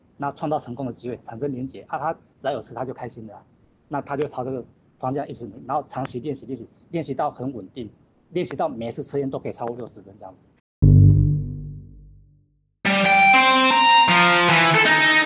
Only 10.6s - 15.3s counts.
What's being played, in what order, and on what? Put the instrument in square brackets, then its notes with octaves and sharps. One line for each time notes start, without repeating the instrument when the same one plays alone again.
[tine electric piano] G1
[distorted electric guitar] G3
G5
C4
A#5
F3
E3
A4
D#4